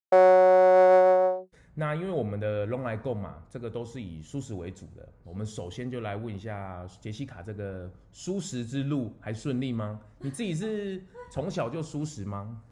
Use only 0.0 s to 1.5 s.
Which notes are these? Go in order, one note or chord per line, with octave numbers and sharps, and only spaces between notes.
F#3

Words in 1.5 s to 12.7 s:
那因为我们的拢来共嘛，这个都是以蔬食为主的。我们首先就来问一下杰西卡，这个蔬食之路还顺利吗？你自己是从小就蔬食吗？